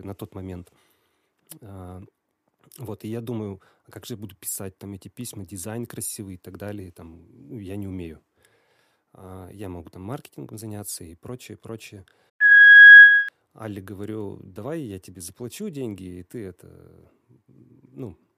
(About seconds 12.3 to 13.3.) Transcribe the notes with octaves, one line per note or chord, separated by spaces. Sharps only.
G#6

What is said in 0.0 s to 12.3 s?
на тот момент. А, Вот, и я думаю, а как же я буду писать там эти письма, дизайн красивый и так далее, там, ну, я не умею. А, Я могу там маркетингом заняться и прочее, прочее.